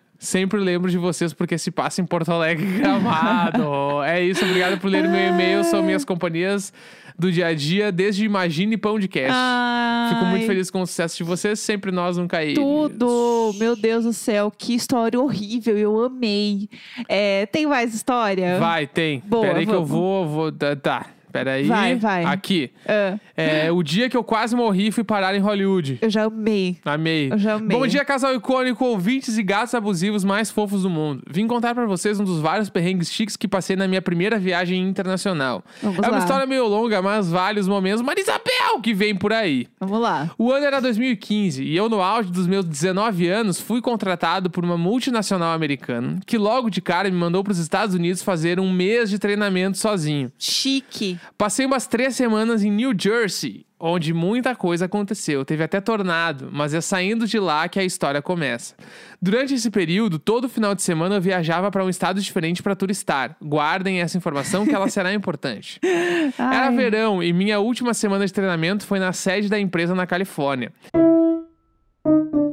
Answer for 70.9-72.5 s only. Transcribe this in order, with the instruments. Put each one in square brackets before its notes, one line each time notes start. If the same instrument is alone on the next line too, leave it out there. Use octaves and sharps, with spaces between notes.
[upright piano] E4
D#4
D4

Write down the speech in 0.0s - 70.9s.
Sempre lembro de vocês porque se passa em Porto Alegre gramado. é isso, obrigado por ler meu e-mail. São minhas companhias do dia a dia, desde Imagine Pão de Cash. Ai, Fico muito feliz com o sucesso de vocês, sempre nós nunca caímos. Tudo. Meu Deus do céu, que história horrível. Eu amei. É, tem mais história? Vai, tem. Boa, Peraí que eu vamos. vou, vou. Tá, Tá, peraí. Vai, vai. Aqui. Ah, É, o dia que eu quase morri fui parar em Hollywood. eu já amei. Amei. Eu já amei. Bom dia, casal icônico, ouvintes e gatos abusivos mais fofos do mundo. Vim contar pra vocês um dos vários perrengues chiques que passei na minha primeira viagem internacional. Vamos é uma lá. história meio longa, mas vale os momentos Marisabel que vem por aí. Vamos lá. O ano era 2015 e eu, no auge dos meus 19 anos, fui contratado por uma multinacional americana que logo de cara me mandou para os Estados Unidos fazer um mês de treinamento sozinho. Chique. Passei umas três semanas em New Jersey, onde muita coisa aconteceu. Teve até tornado, mas é saindo de lá que a história começa. Durante esse período, todo final de semana eu viajava para um estado diferente para turistar. Guardem essa informação que ela será importante. Era verão e minha última semana de treinamento foi na sede da empresa na Califórnia.